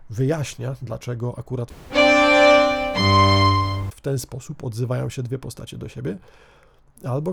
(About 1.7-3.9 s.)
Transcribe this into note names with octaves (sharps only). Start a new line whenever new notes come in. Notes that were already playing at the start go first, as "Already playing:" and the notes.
C4 D4 D5 G5
G2 C6